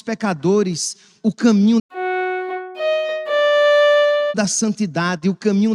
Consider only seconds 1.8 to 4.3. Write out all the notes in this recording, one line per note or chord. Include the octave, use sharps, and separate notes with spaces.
F#4
D#5
D5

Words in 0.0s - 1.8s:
pecadores o caminho